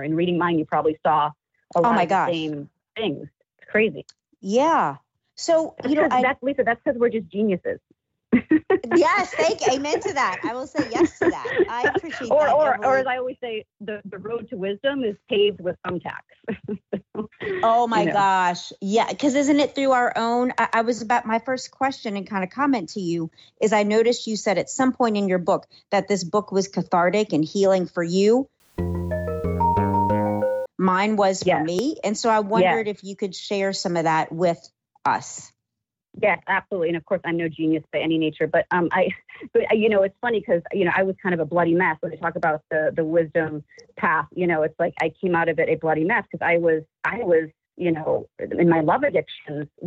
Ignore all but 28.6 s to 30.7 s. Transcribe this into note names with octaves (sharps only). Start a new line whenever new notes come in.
F2 F4
F4
D#5
A#4
F2 G#4
A#5
G2 G#4
A#5
G#2 C5
G5
C5